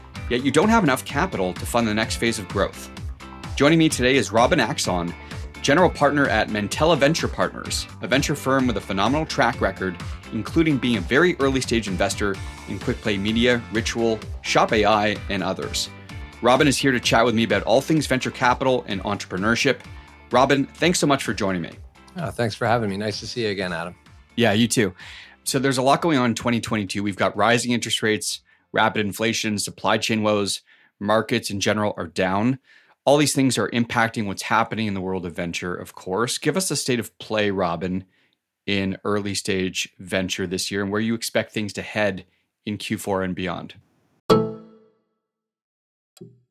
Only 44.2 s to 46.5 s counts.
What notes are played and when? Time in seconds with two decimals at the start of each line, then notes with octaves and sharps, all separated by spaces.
44.30 E3 A3 E4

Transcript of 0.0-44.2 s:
yet you don't have enough capital to fund the next phase of growth. Joining me today is Robin Axon, general partner at Mantella Venture Partners, a venture firm with a phenomenal track record, including being a very early stage investor in QuickPlay Media, Ritual, Shoppe AI, and others. Robin is here to chat with me about all things venture capital and entrepreneurship. Robin, thanks so much for joining me. Oh, thanks for having me. Nice to see you again, Adam. Yeah, you too. So there's a lot going on in 2022. We've got rising interest rates, rapid inflation, supply chain woes, markets in general are down. All these things are impacting what's happening in the world of venture, of course. Give us a state of play, Robin, in early stage venture this year and where you expect things to head in Q4 and beyond.